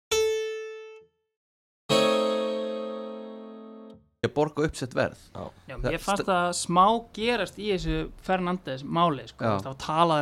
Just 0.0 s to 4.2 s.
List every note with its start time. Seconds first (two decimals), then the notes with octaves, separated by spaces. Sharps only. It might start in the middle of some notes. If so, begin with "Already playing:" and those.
0.12 A4
1.90 A3 C4 D#4 C#5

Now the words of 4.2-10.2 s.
að borga uppsett verð Já, Það- ég fannst það smá gerast í þessu Fernandes máli sko. Já. það var talað